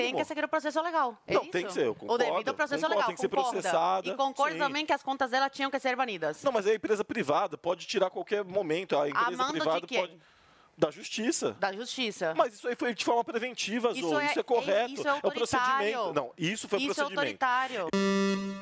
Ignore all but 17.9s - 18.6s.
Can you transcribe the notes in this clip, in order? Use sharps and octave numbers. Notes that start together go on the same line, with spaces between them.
G3